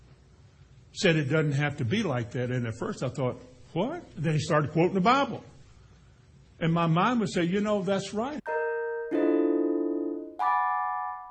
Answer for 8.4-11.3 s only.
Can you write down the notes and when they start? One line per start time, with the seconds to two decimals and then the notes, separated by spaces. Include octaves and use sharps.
8.46 A#4 D#5 A#5 G6
9.11 D4 E4 F4 A4 C5 D#5
10.39 F#5 G#5 B5 D6 A6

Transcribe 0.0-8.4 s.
said it doesn't have to be like that. And at first I thought, what? And then he started quoting the Bible. And my mind would say, you know, that's right.